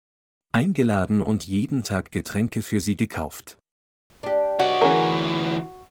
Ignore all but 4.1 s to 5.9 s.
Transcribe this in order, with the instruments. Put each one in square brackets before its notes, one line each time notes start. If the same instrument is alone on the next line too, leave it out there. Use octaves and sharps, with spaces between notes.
[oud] D4 G4
[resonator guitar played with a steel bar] F#4 [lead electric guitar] C#5 D#5
[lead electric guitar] D2 E3 [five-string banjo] C#4 G#4 A#4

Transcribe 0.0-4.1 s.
Eingeladen und jeden Tag Getränke für sie gekauft.